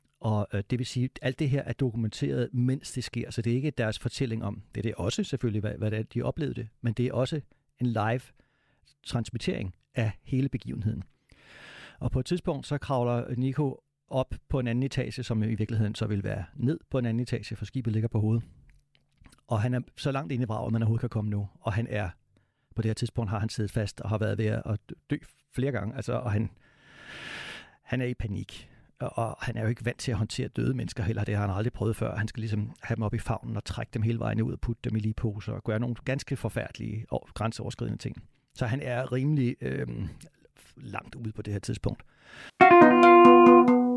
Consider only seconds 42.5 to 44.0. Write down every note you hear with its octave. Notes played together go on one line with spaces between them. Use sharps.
F#4 F5
F4
B3 D#4
F4
F5
B3
B3
B3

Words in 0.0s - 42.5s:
Og øh, det vil sige, at alt det her er dokumenteret, mens det sker, så det er ikke deres fortælling om, det er det også selvfølgelig, hvad, hvad det er, de oplevede det, men det er også en live transmittering af hele begivenheden. Og på et tidspunkt, så kravler Nico op på en anden etage, som i virkeligheden så vil være ned på en anden etage, for skibet ligger på hovedet. Og han er så langt inde i vraget, man overhovedet kan komme nu. Og han er, på det her tidspunkt har han siddet fast og har været ved at dø flere gange. Altså, og han, han er i panik. Og, og han er jo ikke vant til at håndtere døde mennesker heller. Det har han aldrig prøvet før. Han skal ligesom have dem op i favnen og trække dem hele vejen ud og putte dem i lige poser og gøre nogle ganske forfærdelige og grænseoverskridende ting. Så han er rimelig øh, langt ude på det her tidspunkt.